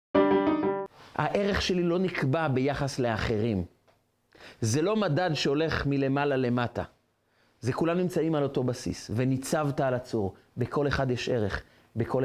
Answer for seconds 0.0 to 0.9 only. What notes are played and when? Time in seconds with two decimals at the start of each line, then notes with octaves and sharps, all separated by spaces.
0.14 G3 D4 D5
0.31 G3
0.47 D#4
0.63 G3